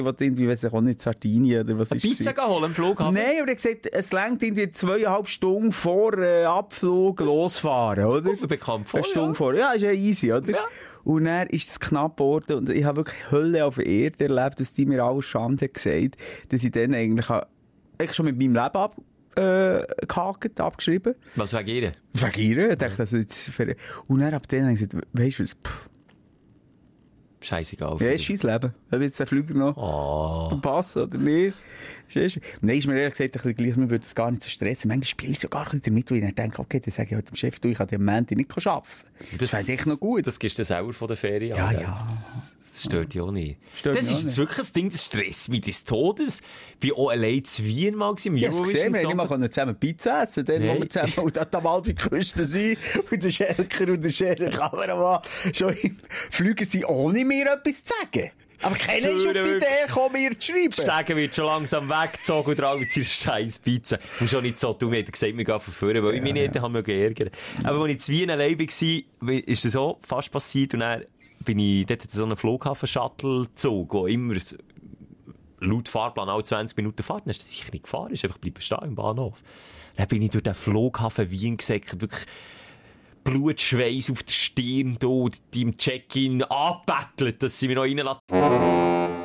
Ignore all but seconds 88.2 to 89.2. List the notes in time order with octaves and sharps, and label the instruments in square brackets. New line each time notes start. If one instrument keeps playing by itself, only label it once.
[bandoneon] F#2
D3
B2
F2